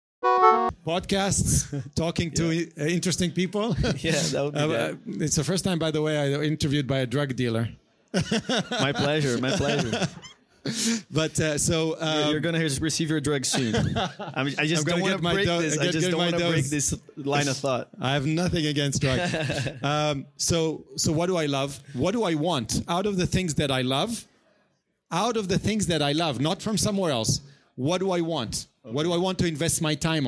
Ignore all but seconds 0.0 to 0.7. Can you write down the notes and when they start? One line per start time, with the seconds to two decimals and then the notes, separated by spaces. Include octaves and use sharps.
0.23 F#4 B4
0.42 A4
0.52 A#3